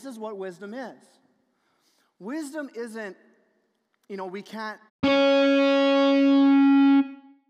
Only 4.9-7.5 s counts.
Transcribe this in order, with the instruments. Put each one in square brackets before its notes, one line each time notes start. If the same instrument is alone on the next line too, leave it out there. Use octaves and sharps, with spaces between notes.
[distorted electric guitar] C#4 C#5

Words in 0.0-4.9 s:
is what wisdom is. Wisdom isn't, you know, we can't,